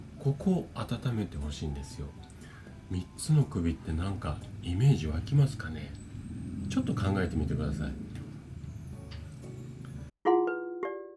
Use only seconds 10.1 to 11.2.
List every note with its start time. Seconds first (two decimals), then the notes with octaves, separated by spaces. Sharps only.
10.25 E4 F4 G#4 F#5 C6
10.47 B4
10.83 G4 D5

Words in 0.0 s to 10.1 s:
ここを温めてほしいんですよ。3つの首ってなんかイメージ湧きますかね？ちょっと考えてみてください。